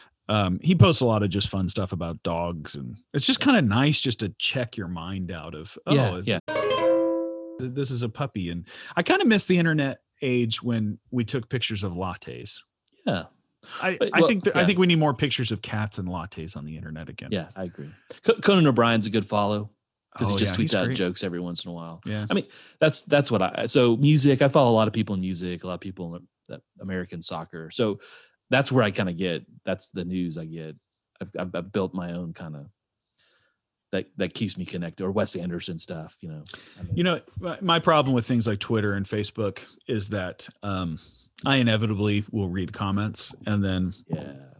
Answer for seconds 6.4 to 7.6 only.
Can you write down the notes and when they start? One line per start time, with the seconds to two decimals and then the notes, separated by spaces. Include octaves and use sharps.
6.48 D#4
6.55 C#5
6.63 G#4
6.70 C5
6.78 E4